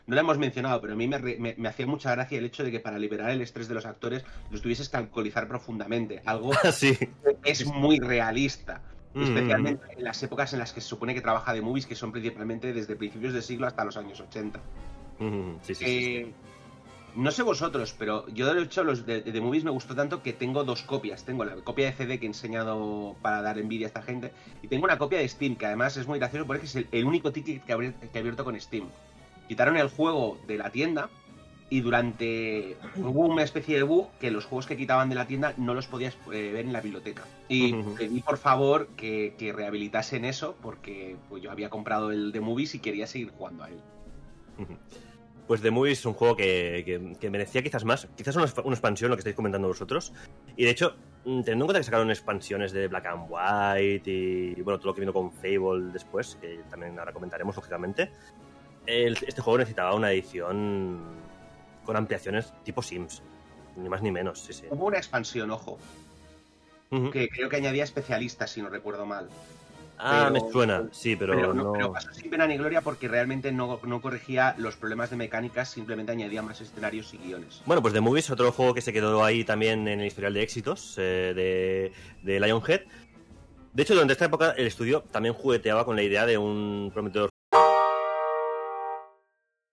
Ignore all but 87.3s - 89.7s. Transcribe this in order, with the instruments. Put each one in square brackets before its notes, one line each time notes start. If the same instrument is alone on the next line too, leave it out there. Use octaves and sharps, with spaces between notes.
[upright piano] G4 A#4 D#5 A#5 C#6 D6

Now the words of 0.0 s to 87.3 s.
no la hemos mencionado, pero a mí me, re- me- me hacía mucha gracia el hecho de que para liberar el estrés de los actores los tuvieses que alcoholizar profundamente. Algo sí. que es muy realista. Mm. Especialmente en las épocas en las que se supone que trabaja de movies, que son principalmente desde principios de siglo hasta los años 80. Mm, Sí, sí, sí, sí. No sé vosotros, pero yo de hecho los de, de Movies me gustó tanto que tengo dos copias. Tengo la copia de CD que he enseñado para dar envidia a esta gente y tengo una copia de Steam que además es muy gracioso porque es el, el único ticket que, abri- que he abierto con Steam. Quitaron el juego de la tienda y durante hubo una especie de bug que los juegos que quitaban de la tienda no los podías eh, ver en la biblioteca. Y pedí por favor que, que rehabilitasen eso porque pues, yo había comprado el de Movies y quería seguir jugando a él. Pues The Movie es un juego que, que- que merecía quizás más, quizás una, una expansión, lo que estáis comentando vosotros. Y de hecho, mm, teniendo en cuenta que sacaron expansiones de Black and White y bueno, todo lo que vino con Fable después, que también ahora comentaremos, lógicamente, el- este juego necesitaba una edición con ampliaciones tipo Sims, ni más ni menos, sí, sí. Hubo una expansión, ojo, que creo que añadía especialistas, si no recuerdo mal. Ah, pero- me suena, sí, pero, Pero, no, no... pero pasó sin pena ni gloria porque realmente no, no corregía los problemas de mecánicas, simplemente añadía más escenarios y guiones. Bueno, pues The Movies, otro juego que se quedó ahí también en el historial de éxitos eh, de, de Lionhead. De hecho, durante esta época el estudio también jugueteaba con la idea de un prometedor